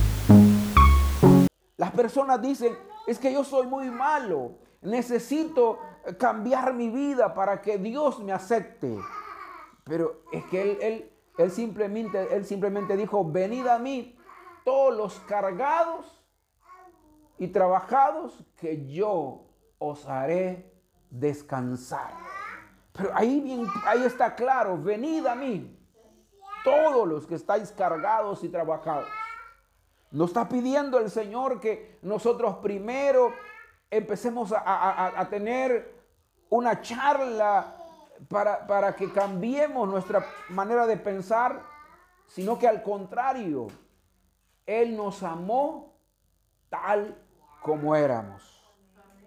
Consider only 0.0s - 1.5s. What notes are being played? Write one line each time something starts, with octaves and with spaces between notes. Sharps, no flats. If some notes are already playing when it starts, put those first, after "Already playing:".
Already playing: G#1
G#2 G#3
C#2 C#6
C#3 F#3 C#4